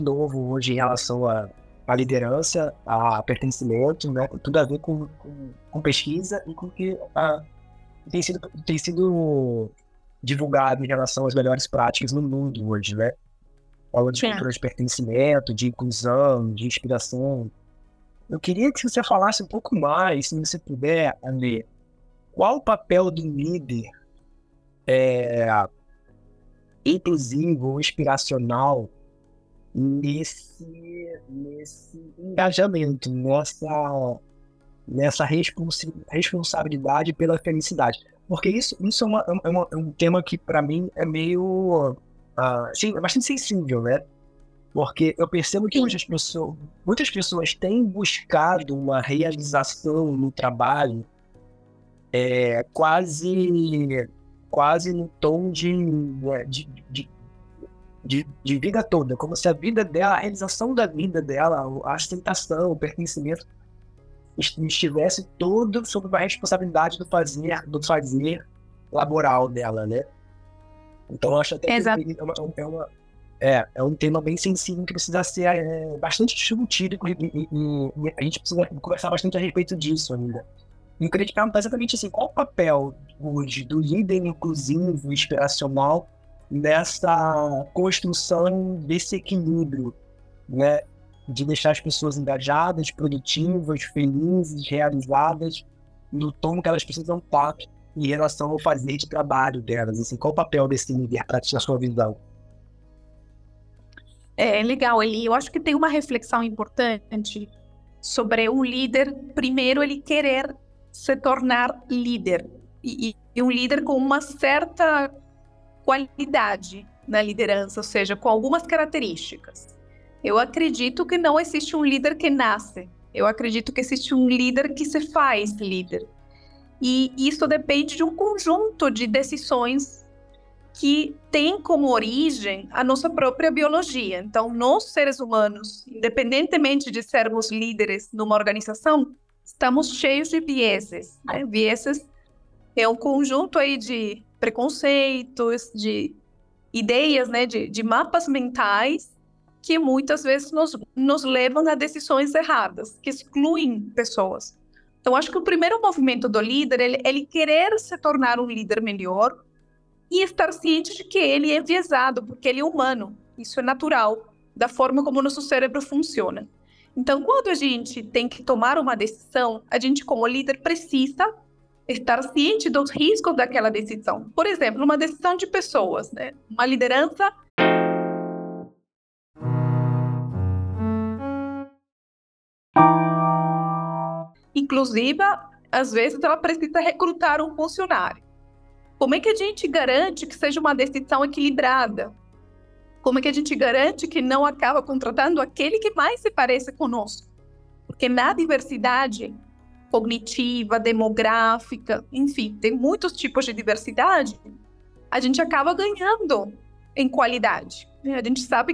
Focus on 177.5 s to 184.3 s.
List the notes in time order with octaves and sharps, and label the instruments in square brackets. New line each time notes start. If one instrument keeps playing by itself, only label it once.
[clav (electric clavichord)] F3 A3 C4 D#4 F#4
[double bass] B2 D#3
F#2
A3
C#4
[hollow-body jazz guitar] E3 D#4 E4 [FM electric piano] G5 A#5 D6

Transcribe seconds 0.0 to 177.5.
novo hoje em relação à liderança, a pertencimento, né? Tudo a ver com, com, com pesquisa e com que a, tem, sido, tem sido divulgado em relação às melhores práticas no mundo hoje, né? Falando de cultura de pertencimento, de inclusão, de inspiração. Eu queria que você falasse um pouco mais, se você puder, André, qual o papel do líder é, inclusivo, inspiracional nesse, nesse engajamento, nessa, nessa responsabilidade pela felicidade. Porque isso, isso é, uma, é, uma, é um tema que, para mim, é meio. Uh, sim, é bastante sensível, né? Porque eu percebo que muitas pessoas, muitas pessoas têm buscado uma realização no trabalho é, quase quase no tom de, né, de, de, de, de, vida toda, como se a vida dela, a realização da vida dela, a aceitação, o pertencimento estivesse todo sob a responsabilidade do fazer, do fazer laboral dela, né? Então acho até Exato. que é uma, é, uma, é, é um tema bem sensível que precisa ser é, bastante discutido e, e, e, a gente precisa conversar bastante a respeito disso ainda. Eu queria te perguntar exatamente assim, qual o papel hoje do líder inclusivo, inspiracional, nessa construção desse equilíbrio, né? De deixar as pessoas engajadas, produtivas, felizes, realizadas, no tom que elas precisam estar em relação ao fazer de trabalho delas. Assim, qual o papel desse líder para a sua visão? É legal, Eli. Eu acho que tem uma reflexão importante sobre o líder. Primeiro, ele querer se tornar líder. E, e, um líder com uma certa qualidade na liderança, ou seja, com algumas características. Eu acredito que não existe um líder que nasce. Eu acredito que existe um líder que se faz líder. E isso depende de um conjunto de decisões que tem como origem a nossa própria biologia. Então, nós seres humanos, independentemente de sermos líderes numa organização, estamos cheios de vieses. Né? Vieses é um conjunto aí de preconceitos, de ideias, né, de, de mapas mentais que muitas vezes nos, nos levam a decisões erradas, que excluem pessoas. Então, acho que o primeiro movimento do líder é ele, ele querer se tornar um líder melhor e estar ciente de que ele é enviesado, porque ele é humano. Isso é natural, da forma como o nosso cérebro funciona. Então, quando a gente tem que tomar uma decisão, a gente, como líder, precisa estar ciente dos riscos daquela decisão. Por exemplo, uma decisão de pessoas, né? Uma liderança